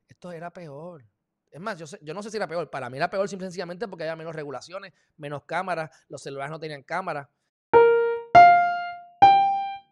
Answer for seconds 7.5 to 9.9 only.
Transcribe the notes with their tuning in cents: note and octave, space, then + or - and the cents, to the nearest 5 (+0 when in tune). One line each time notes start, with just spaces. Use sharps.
A#4 +0
F5 +5
G5 +10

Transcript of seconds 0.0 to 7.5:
Esto era peor. Es más, yo, yo no sé si era peor. Para mí era peor simplemente sencillamente porque había menos regulaciones, menos cámaras, los celulares no tenían cámara.